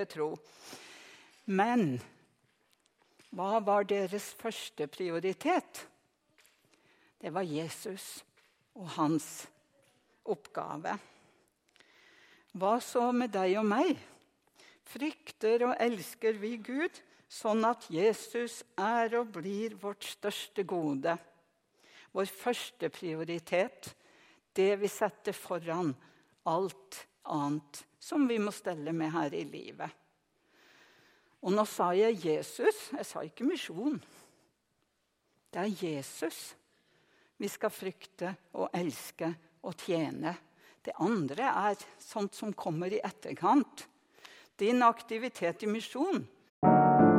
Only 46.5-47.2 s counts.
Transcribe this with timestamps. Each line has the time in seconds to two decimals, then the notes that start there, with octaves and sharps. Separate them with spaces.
46.63 D3 F#3 A#3 D#4
46.99 A2 F3 A3 D4